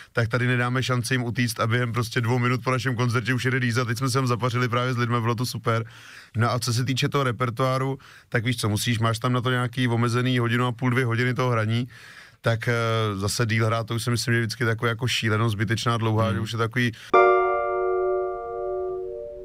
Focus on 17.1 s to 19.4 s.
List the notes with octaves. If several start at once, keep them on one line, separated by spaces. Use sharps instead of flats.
F#4 A#4 D5 F5 D6